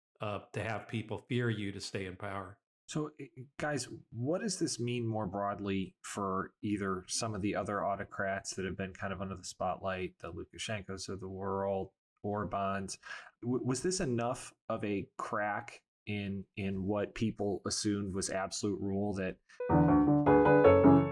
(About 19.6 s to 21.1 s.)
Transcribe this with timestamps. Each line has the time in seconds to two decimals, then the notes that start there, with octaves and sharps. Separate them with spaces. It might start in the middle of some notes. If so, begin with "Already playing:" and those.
Already playing: B4
19.69 E2 D3
19.88 D2
20.07 D3
20.26 D2 G#4 B4
20.45 D3 G#4 B4
20.64 F#1 A4 C#5
20.84 F#2 C#3 E3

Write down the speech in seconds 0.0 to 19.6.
uh, to have people fear you to stay in power. So, guys, what does this mean more broadly for either some of the other autocrats that have been kind of under the spotlight, the Lukashenkos of the world, Orbans? Was this enough of a crack in in what people assumed was absolute rule that